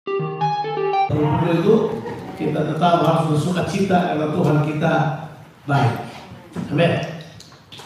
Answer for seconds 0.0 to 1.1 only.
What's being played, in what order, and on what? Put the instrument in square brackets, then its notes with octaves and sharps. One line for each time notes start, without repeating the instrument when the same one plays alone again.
[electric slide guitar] G4
D#3
G#5
A4
G4
G5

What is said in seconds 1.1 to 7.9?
perlu perlu itu, kita tetap harus bersuka cita karena Tuhan kita baik. Amin.